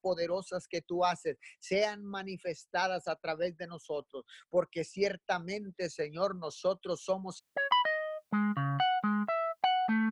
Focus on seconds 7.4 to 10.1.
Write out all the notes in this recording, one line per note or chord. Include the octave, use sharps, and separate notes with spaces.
C#5
B5
D#5
G#3
C#3
F#5
G#3
E5
F#5
A3